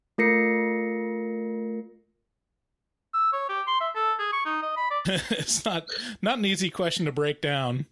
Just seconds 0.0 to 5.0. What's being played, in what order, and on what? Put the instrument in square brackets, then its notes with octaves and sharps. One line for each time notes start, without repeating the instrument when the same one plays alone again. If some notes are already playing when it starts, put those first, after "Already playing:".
[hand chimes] A3 F4 A#4 A#6 C7 C#7
[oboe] E6
C#5
G4
C6
E5
A4
G#4
C#6
D#4
D#5
B5
D5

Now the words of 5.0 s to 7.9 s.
it's not not an easy question to break down.